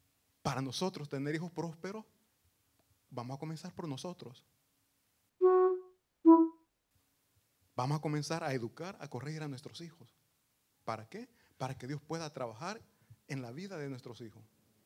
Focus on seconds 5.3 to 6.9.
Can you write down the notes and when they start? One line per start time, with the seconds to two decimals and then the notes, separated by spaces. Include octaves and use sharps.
5.42 F#4
6.25 E4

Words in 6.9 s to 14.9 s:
Vamos a comenzar a educar, a corregir a nuestros hijos. ¿Para qué? Para que Dios pueda trabajar en la vida de nuestros hijos.